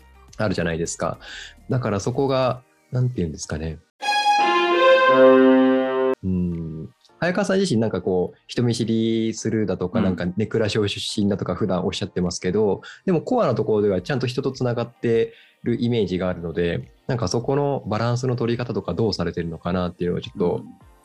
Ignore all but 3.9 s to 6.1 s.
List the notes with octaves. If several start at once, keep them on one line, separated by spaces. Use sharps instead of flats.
G#5
F4
C5
C3